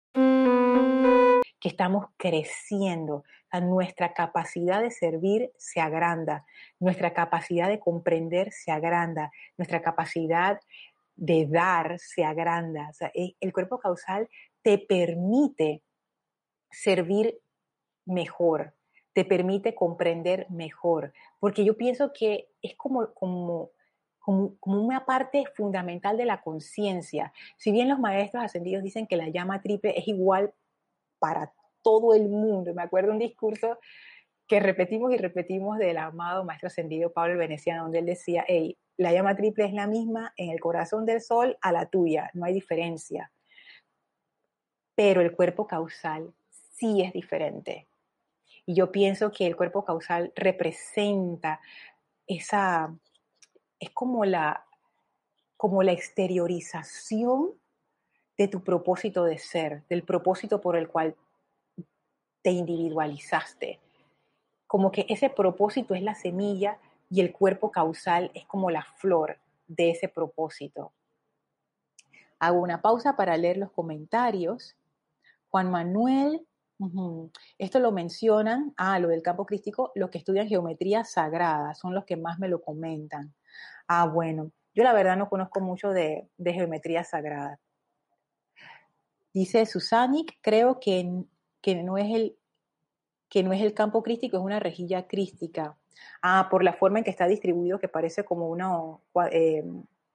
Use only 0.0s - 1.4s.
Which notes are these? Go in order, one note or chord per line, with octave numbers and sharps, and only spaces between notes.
C4
B3
C4
B4